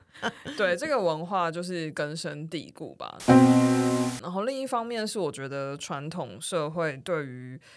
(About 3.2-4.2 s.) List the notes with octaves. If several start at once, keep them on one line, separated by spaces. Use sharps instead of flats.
B2 C4